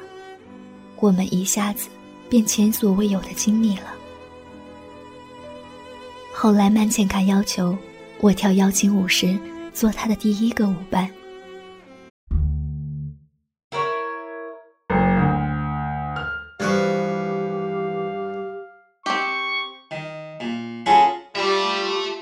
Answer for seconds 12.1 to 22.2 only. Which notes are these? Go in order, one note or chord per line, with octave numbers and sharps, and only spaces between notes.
D2
E4 A#4 C5 C#5
F#1
D2
F6
G2 E3 F3 F#4 G4 B4 F5 C#6
C4 G4 C#6
D#3
A#2
C#4 F4 F#4 G#4 A4 B4
G3 F4 G4 E5 A5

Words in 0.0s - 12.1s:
我们一下子便前所未有的亲密了。后来曼茜卡要求我跳邀请舞时做她的第一个舞伴，